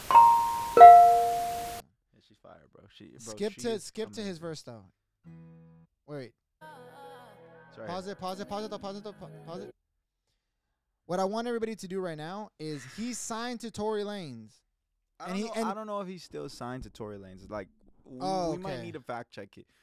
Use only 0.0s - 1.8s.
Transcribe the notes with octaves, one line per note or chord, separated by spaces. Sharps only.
A#5 C6
A#4 F5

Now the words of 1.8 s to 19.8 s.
one. Yeah, she's fire, bro. She bro, skip she to skip to his verse though. Wait, right pause here. it, pause it, pause it, though, pause it, though, pause it. What I want everybody to do right now is he's signed to Tory Lanez. I and don't, he- know, I don't know if he's still signed to Tory Lanez. Like, we, Oh, we might need to fact check it.